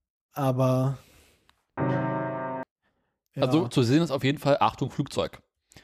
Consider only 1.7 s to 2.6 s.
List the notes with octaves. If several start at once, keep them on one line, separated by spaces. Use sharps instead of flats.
C3 D#3 F#3